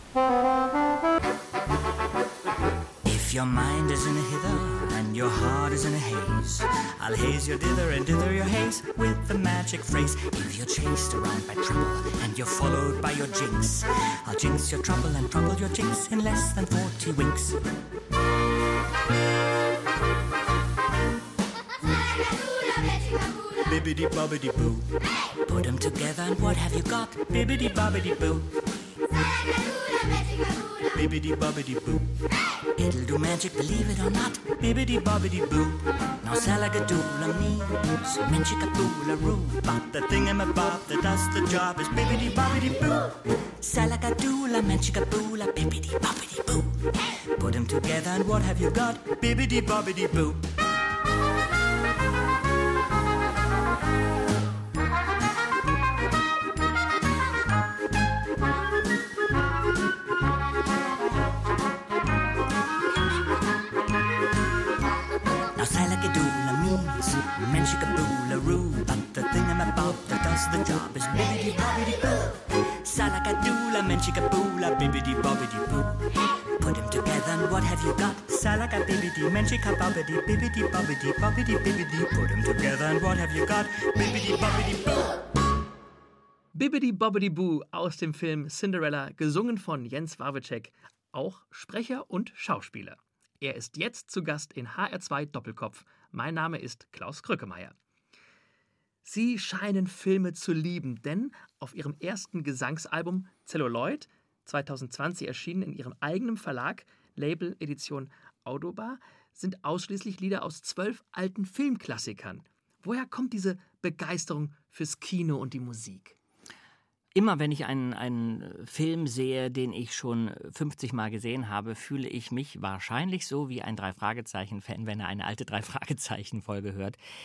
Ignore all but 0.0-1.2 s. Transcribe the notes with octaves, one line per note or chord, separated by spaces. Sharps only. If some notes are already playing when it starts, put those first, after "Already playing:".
C4
B3
C4
D4
E4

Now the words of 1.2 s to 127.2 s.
If your mind is in a hither and your heart is in a haze. I'll haze your dither and dither your haze with the magic phrase. If you're chased around by trouble and you're followed by your jinx, I'll jinx your trouble and trouble your jinx in less than 40 winks. Bibbidi bobbidi boo. Hey, Put 'em together and what have you got? Bibbidi bobbidi boo. Bibbidi bobbidi boo. It'll do magic, believe it or not. Bibbidi bobbidi boo. Now salagadoola means menchikaboola roo. But the thingamabob that does the job is bibbidi bobbidi boo. Salagadoola menchikaboola bibbidi bobbidi boo. Put 'em together and what have you got? Bibbidi bobbidi boo. Is bibbidi bobbidi boo. Salagadoola menchikaboola bibbidi bobbidi boo. Put 'em together and what have you got? Salaga bibbidi bibbidi bobbidi bobbidi bibbidi. Put 'em together and what have you got? Bibbidi bobbidi boo. Bibbidi Bobbidi Boo aus dem Film Cinderella, gesungen von Jens Wawitschek, auch Sprecher und Schauspieler. Er ist jetzt zu Gast in HR2 Doppelkopf. Mein Name ist Klaus Krückemeier. Sie scheinen Filme zu lieben, denn auf ihrem ersten Gesangsalbum Celluloid, 2020 erschienen in ihrem eigenen Verlag, Label Edition Autobar, sind ausschließlich Lieder aus zwölf alten Filmklassikern. Woher kommt diese Begeisterung fürs Kino und die Musik? Immer wenn ich einen, einen Film sehe, den ich schon 50 Mal gesehen habe, fühle ich mich wahrscheinlich so wie ein Drei-Fragezeichen-Fan, wenn er eine alte Drei-Fragezeichen-Folge hört.